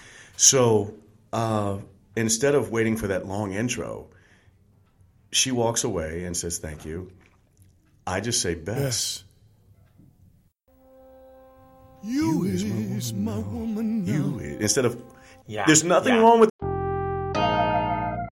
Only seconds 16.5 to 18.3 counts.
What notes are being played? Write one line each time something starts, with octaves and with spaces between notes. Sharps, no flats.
F1 G4
A#1 G#2 D#4 F5 A5